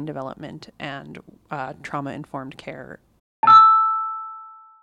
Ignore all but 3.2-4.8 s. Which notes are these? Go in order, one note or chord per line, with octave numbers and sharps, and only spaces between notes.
A5 E6